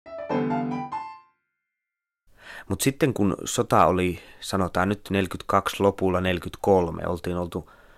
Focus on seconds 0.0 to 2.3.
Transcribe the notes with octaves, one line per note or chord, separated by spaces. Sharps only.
E5
D5
E2 D3 G3 B3 A4 C5
F5 A5
G5 B5
A5 C6